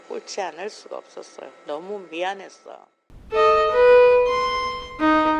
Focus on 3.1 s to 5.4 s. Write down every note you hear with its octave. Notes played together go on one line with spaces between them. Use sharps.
A4 D#5
B4
C6
D#4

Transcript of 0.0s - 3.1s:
꿇지 않을 수가 없었어요. 너무 미안했어.